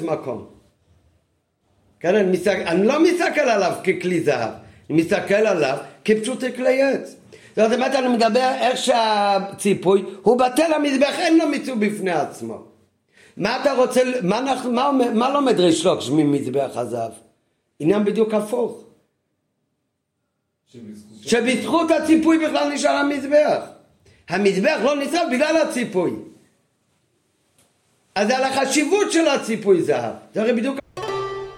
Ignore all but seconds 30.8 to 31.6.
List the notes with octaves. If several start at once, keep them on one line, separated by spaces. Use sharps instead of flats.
F#4
A4
G4